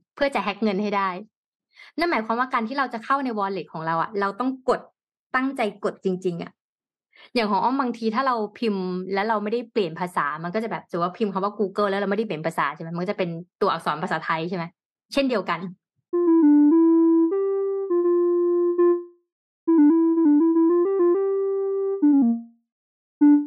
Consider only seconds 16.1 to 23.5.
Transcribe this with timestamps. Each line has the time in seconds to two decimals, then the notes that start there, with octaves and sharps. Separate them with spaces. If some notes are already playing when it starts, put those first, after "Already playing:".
16.13 F4
16.27 E4
16.42 D4
16.71 E4
17.31 G4
17.90 F4
18.04 F4
18.78 F4
19.67 E4
19.78 D4
19.90 E4
20.16 E4
20.25 D4
20.40 E4
20.55 E4
20.69 F4
20.85 G4
20.99 F4
21.14 G4
22.02 D4
22.13 C#4
22.22 A#3
23.21 D4